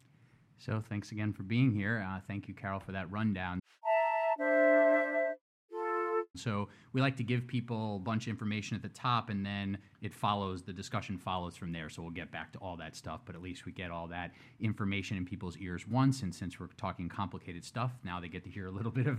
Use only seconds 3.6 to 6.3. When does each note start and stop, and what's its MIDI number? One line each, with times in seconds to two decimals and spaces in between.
3.85 4.33 76
3.85 4.33 81
3.85 4.33 82
4.38 5.31 62
4.38 5.31 72
4.38 5.31 76
5.70 6.19 65
5.70 6.19 69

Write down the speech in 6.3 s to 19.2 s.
So we like to give people a bunch of information at the top, and then it follows. The discussion follows from there. So we'll get back to all that stuff, but at least we get all that information in people's ears once. And since we're talking complicated stuff, now they get to hear a little bit of